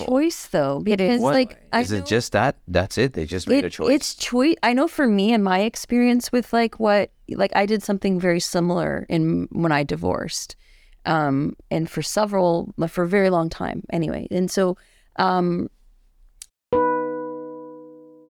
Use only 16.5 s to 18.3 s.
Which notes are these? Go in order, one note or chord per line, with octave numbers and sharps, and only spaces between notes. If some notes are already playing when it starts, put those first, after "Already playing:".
D#4 B4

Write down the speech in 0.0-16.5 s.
it's a choice though, because What- like I is it just that? That's it. They just made a choice. It's choice. I know for me and my experience with like what like I did something very similar in when I divorced, um, and for several for a very long time anyway. And so, um,